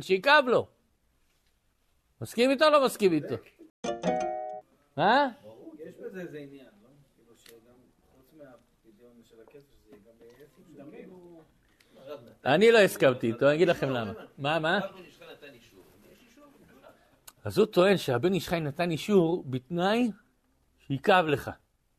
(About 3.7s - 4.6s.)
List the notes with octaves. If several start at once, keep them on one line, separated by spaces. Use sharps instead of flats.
A#3 F4 D5
F3 B3 G#4 D#5 F#5
F4